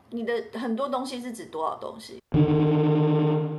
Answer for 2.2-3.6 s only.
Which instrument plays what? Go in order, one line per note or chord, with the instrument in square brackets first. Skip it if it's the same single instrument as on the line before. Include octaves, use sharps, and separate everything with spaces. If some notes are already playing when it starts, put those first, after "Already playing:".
[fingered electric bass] D3 D#3